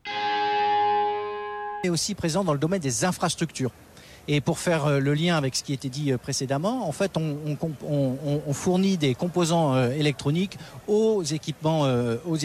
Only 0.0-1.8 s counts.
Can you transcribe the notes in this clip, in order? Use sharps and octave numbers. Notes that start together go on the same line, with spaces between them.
G#4 C5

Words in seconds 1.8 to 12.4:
est aussi présent dans le domaine des infrastructures. Et pour faire euh, le lien avec ce qui était dit euh, précédemment, en fait, on, fournit des composants euh, électroniques aux équipements,